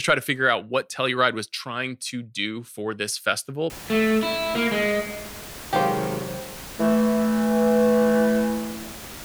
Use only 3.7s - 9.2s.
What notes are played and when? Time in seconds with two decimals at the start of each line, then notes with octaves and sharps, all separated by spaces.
3.90 A3
4.23 E4
4.55 A#3
4.71 G#3
5.73 C3 D#3 F#3 G#3 G4 C5 F5
6.80 E3 A3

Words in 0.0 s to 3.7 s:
try to figure out what Telluride was trying to do for this festival